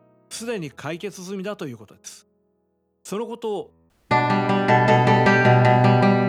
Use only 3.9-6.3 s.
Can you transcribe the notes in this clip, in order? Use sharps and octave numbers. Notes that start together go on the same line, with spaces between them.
B2 D4
G3
G3
B2 A4
B2 A4
G3 A4
G3 G4
B2
B2
G3
G3